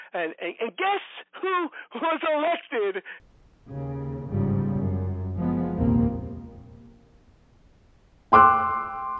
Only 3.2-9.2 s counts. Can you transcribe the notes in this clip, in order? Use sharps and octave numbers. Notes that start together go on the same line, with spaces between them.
D#2 C#3
G1 G#2 C#3 F3 G3
F#2
F#1 F3 G#3 B3
F1 A#1 D#2 D#3 A#3 C4
G5 C6 D6 E6 F#6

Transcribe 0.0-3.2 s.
and, and and guess who was elected